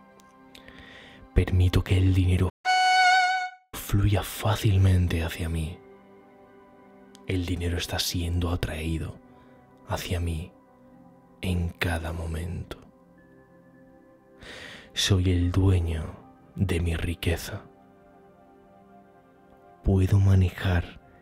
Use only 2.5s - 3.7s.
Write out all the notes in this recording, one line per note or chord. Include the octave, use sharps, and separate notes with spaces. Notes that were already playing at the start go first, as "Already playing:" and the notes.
F#5